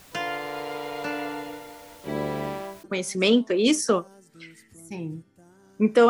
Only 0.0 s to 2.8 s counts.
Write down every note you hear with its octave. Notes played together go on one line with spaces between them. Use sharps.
D3 F4 A#4 B4 F5
D4
D2 G3 E4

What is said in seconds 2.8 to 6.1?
conhecimento, é isso? Sim. Então